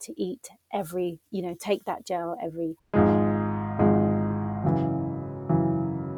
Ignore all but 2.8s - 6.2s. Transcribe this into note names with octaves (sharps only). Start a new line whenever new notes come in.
G#1 G#2 F3 G#3
G#1 G#2 F3 G#3
F#2 C#3 E3
F#2 C#3 E3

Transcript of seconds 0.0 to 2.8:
to eat every, you know, take that gel every